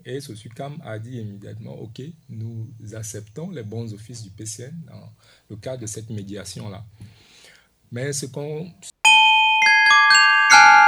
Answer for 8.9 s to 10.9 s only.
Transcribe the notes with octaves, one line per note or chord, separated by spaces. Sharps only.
A5 D#7 G7
G#6 C7
D6 G#6
G6 F7
G#5 A5 F6 F#6 C7 C#7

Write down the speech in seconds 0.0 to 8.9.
Et Sosucam a dit immédiatement, OK, nous acceptons les bons offices du PCN dans le cadre de cette médiation-là. Mais ce qu'on